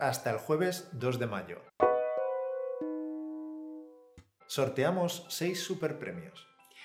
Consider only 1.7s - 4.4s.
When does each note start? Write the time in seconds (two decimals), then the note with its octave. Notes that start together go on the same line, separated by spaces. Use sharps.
1.80 B4 D#5 F#5 C#6
2.17 C5
2.81 D#4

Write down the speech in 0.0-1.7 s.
hasta el jueves 2 de mayo.